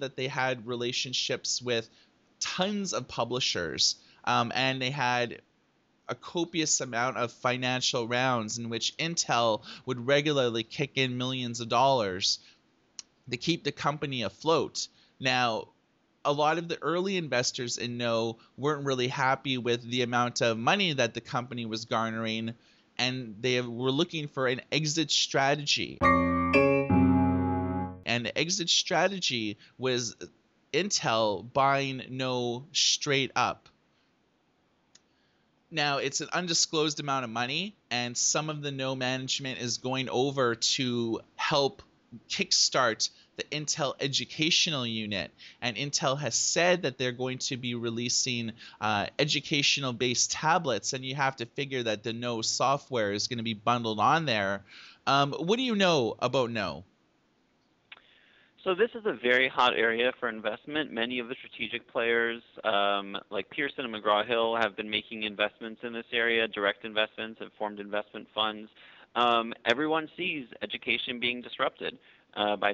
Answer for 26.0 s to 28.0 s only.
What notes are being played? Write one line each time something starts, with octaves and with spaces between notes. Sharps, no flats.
F2 C#5 C#6 D6 A#6 C7
C#3 C#5 D7 E7
F#2 C3